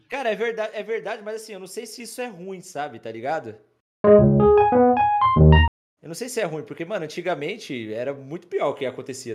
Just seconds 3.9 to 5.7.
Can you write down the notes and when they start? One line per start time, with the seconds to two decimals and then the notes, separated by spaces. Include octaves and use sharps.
4.04 G#3
4.19 C#2
4.40 G#4
4.58 G#5
4.72 B3
4.97 G#5
5.21 C6
5.36 D#2
5.52 A#5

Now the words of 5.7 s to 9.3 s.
Eu não sei se é ruim, porque, mano, antigamente era muito pior o que acontecia,